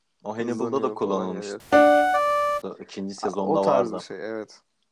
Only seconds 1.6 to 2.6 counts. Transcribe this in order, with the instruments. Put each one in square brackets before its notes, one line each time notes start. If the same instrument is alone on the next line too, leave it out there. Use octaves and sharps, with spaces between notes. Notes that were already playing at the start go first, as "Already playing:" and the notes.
[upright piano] D4 [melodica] F#5
[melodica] D5